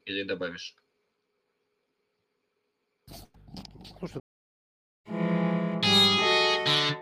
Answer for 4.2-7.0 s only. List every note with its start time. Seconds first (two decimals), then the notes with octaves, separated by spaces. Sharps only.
5.09 E3 F3 G#3
5.83 G#2 G3 G#4
6.21 F#4 A4 D#5
6.67 D3